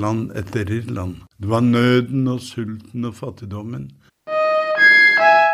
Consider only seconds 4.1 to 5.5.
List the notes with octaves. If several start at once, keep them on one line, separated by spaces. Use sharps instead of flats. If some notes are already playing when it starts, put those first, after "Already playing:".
D#5
G#6 C7
E5 G#5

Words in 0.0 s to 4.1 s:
land etter Irland. Det var nøden og sulten og fattigdommen